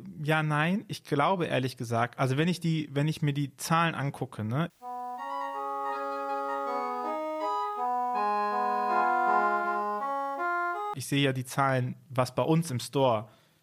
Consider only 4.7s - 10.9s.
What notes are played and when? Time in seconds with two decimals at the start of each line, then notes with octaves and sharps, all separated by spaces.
4.81 B3
5.17 C#4 A#5
5.29 B5
5.40 A#5
5.54 G#4
5.85 A#5
5.91 C#4 G#5
6.11 G#5
6.28 G#4 G#5
6.48 A#5
6.66 B3 C#6
7.03 D#4
7.40 G#4 B5
7.77 B3
8.14 G#3 G#5
8.51 B3
8.89 F4
9.26 G#3
9.63 G#3
10.00 C#4
10.38 F4
10.74 G#4